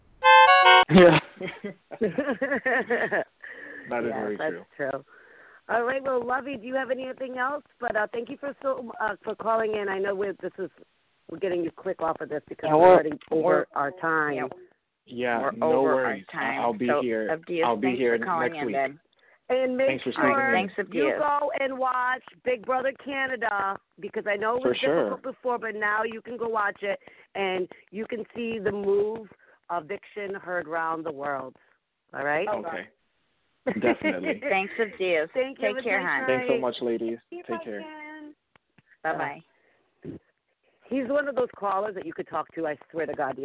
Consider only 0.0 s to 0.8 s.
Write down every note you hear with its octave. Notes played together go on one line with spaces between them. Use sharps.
C5 A5
C#5 F#5
F#4 A#4 C5